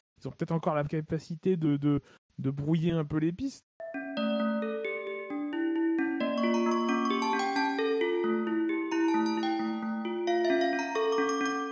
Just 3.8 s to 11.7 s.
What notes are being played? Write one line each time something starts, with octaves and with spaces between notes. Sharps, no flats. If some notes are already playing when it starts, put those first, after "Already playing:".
Already playing: E5
C#4
A3 D5
A3
A4
G4
G4
D4
E4
E4
C#4
A#3 D5
C#6
F4
A#5
A#3
C#6
C#4 D6
C#6
G4
A5
C#4
G5
C#4 A5
A4
F4
A3
E4
G4
E4 A#5
A5
A3
A5
E4
G5
A3
A3
F4
F4 F5
E5
C#4
F5
C#4
A#5
A4 C#6
D6
C#4
D6
C#4 D6